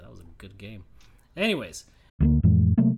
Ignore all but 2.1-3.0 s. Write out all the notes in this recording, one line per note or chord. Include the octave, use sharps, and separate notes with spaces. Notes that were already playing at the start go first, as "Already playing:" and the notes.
D2 G3 A#3
F2 A2 E3 G#3
C3 F#3 A3 A#3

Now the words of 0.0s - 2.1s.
That was a good game. Anyways,